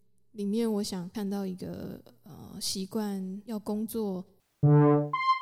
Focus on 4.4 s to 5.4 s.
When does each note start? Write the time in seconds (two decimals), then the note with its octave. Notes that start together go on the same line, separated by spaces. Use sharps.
4.63 D3
5.13 C6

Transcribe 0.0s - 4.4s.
里面我想看到一个呃习惯要工作，